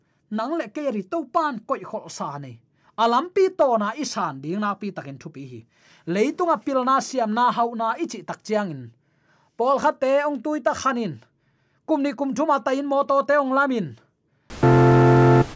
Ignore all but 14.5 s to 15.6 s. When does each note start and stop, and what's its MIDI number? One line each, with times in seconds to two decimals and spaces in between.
14.63 15.41 48
14.63 15.41 65
14.63 15.41 69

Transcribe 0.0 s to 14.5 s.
nang le ke ri to pan koi khol sa ne alam à pi to na isan ding na pi takin thu pi hi a à pil na siam na hau na ichi tak chiang in. Pol khate ong tui ta kum ni kum thuma ta in mo to te ong lamin